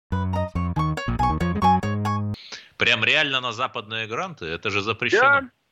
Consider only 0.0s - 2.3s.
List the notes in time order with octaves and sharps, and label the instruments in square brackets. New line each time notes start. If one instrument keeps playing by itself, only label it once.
[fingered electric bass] F#2 [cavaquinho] B4
[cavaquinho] D#5 A#5
[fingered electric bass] F2 [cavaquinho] C#5
[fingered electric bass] D#2 D#3 [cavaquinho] G#5 C#6
[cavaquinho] C#5
[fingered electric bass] A#1 A#2
[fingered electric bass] B1 B2 [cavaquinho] G#5
[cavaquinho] C#6
[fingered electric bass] D#2 D#3
[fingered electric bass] F2 F3 [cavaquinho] C#5
[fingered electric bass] G#3
[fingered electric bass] F#2 F#3 [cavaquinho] G#5 C#6
[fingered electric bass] G#2 G#3 [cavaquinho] C#5
[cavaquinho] G#5 C#6